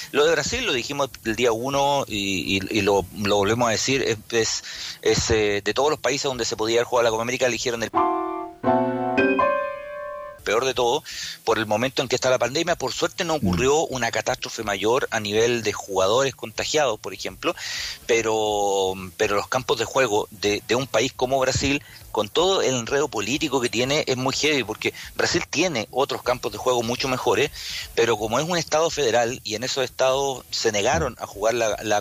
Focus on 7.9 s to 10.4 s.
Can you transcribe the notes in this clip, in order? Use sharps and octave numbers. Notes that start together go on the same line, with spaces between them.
E4 F#4 F5 A5 C6 D6
B2 C4 F#4 E5 F#5 A5
G3 C4 C#4 G6 D#7
C#5 D5 C6